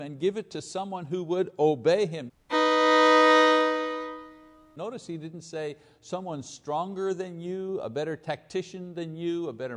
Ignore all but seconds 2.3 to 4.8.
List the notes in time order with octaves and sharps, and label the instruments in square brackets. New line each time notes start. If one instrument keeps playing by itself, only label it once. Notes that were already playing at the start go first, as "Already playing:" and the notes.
[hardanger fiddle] D#4 B4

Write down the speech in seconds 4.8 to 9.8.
Notice he didn't say someone stronger than you, a better tactician than you, a better